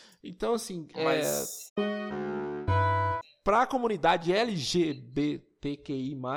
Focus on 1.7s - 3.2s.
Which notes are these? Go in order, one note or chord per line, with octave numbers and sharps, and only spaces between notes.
G#3 F#4 D#5
D2
G2 D#4 E4 B4